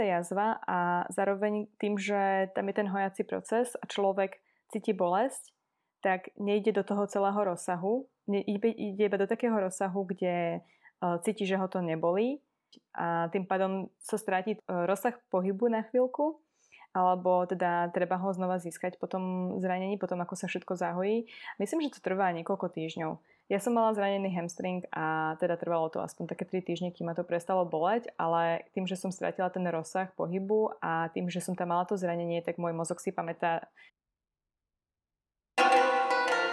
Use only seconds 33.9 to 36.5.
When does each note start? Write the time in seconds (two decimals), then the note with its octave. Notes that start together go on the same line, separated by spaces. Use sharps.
35.58 B3 C4 F4 F#4
35.72 C4 B4
36.10 B4
36.28 F3 A#4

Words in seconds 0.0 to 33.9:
jazva a zároveň tým, že tam je ten hojací proces a človek cíti bolesť, tak nejde do toho celého rozsahu, ide iba do takého rozsahu, kde e, cíti, že ho to nebolí a tým pádom sa stráti e, rozsah pohybu na chvíľku alebo teda treba ho znova získať po tom zranení, potom ako sa všetko zahojí. Myslím, že to trvá niekoľko týždňov. Ja som mala zranený hamstring a teda trvalo to aspoň také 3 týždne, kým ma to prestalo boleť, ale tým, že som stratila ten rozsah pohybu a tým, že som tam mala to zranenie, tak môj mozog si pamätá